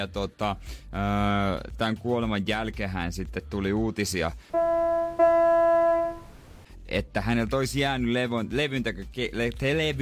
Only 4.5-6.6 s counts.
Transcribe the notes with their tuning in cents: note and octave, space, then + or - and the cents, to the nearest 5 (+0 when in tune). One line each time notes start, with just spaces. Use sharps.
E4 +30
E4 +30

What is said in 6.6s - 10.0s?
että häneltä olisi jäänyt levon, levyn, teko, ke, le,